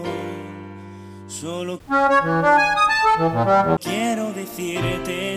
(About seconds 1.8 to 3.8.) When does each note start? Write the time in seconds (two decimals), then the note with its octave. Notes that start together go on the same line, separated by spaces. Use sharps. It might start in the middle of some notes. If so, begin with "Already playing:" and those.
1.90 C#4
2.10 C#5
2.22 E3
2.42 D4
2.57 G#5
2.76 D#6
2.89 A5
3.05 A4
3.17 E3
3.31 A#2
3.45 G3
3.62 E2